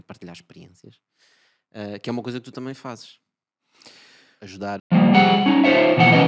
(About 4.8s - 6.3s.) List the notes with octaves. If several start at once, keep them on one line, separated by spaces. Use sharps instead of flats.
F3 G3 A#3
G3 G#4 F#5
C#4 D#4
D#4 F4 A4 C5 C#5 E5
B2 E3 F3 A#3 F#5
C#3 E3 C#4 D#4 B4 D#5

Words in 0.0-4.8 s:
partilhar experiências. Ah, que é uma coisa que tu também fazes. Ajudar,